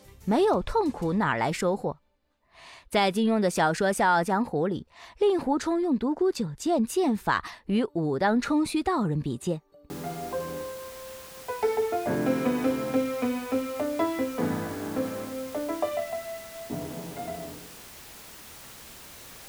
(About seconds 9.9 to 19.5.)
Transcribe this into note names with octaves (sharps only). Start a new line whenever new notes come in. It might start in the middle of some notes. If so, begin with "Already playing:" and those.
Already playing: E2 D3 G3
F5
C5
B4
A4
A4
F4
D2 C3 F3 A3 D4
C4
B3
C4
C4
B3
C4
D4
E4
C4
A1 G2 E3 A3 B3
C4
D4
E4
D5
E5
E5
F1 E2 D3
F5
E5